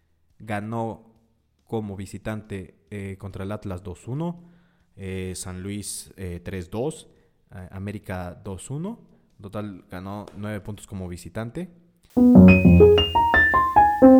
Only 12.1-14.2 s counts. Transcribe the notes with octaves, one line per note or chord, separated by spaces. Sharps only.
B3
F#2
D#7
F2
G#4
F7
A#5
A6
C6
G#5
C4